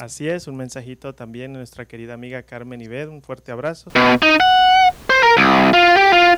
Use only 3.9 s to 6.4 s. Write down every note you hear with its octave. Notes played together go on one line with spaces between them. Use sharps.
B2
D#4
F#5
C5
A#4
C2
F4
G4
F4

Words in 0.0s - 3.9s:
Así es, un mensajito también de nuestra querida amiga Carmen Ibed. Un fuerte abrazo.